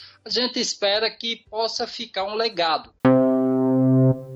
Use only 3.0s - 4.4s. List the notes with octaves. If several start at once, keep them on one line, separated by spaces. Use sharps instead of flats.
C3